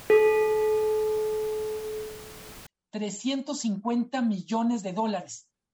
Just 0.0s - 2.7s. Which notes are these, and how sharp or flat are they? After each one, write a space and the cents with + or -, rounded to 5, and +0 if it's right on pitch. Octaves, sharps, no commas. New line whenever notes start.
A4 -35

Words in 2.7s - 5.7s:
350 millones de dólares